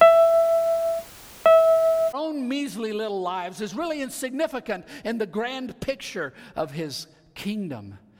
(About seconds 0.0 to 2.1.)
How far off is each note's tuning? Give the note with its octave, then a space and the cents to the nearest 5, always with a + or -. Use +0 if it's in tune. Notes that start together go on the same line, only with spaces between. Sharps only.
E5 +10
E5 -20